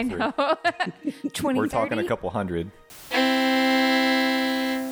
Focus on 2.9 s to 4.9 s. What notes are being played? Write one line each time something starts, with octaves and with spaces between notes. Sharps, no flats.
C4 E4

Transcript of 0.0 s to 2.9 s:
or three. 20, We're talking a couple hundred